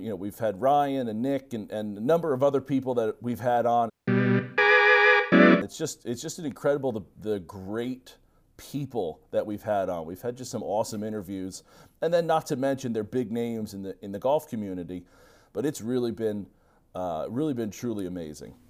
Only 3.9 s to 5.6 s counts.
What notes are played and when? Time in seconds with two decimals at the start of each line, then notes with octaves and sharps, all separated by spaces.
4.08 B2 G3
4.58 G#4 B4 G#5 A#5 D6
5.32 F#3 G#3 B3 C#4 E4 D5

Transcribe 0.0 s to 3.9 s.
You know, we've had Ryan and Nick and, and a number of other people that we've had on.